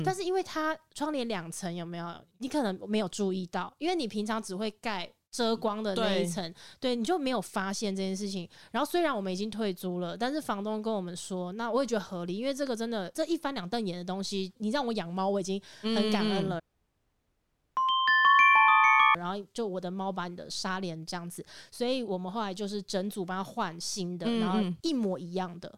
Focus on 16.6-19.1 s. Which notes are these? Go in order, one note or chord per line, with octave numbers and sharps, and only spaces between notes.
C6
G7
A6
C#6
D7
A5
D#6
C#7
D6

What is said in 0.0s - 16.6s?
但是因为它窗帘两层，有没有？你可能没有注意到，因为你平常只会盖。遮光的那一层，对，你就没有发现这件事情。然后虽然我们已经退租了，但是房东跟我们说，那我也觉得合理，因为这个真的这一翻两瞪眼的东西，你让我养猫，我已经很感恩了。